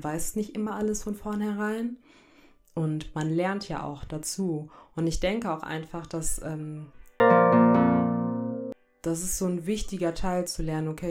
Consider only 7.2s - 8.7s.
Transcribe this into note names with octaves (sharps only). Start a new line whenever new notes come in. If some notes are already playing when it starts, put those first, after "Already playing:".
Already playing: A#2 A#4 C5 D5 F5
F3
A#2
F2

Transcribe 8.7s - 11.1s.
das ist so ein wichtiger Teil zu lernen, okay,